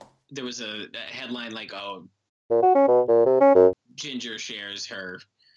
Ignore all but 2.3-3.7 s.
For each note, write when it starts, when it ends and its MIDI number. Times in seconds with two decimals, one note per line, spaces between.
2.51 2.58 46
2.63 2.73 66
2.75 2.85 61
2.88 3.01 47
3.08 3.25 46
3.26 3.39 48
3.41 3.51 61
3.55 3.67 42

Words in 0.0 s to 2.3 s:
there was a, a headline like, "Oh,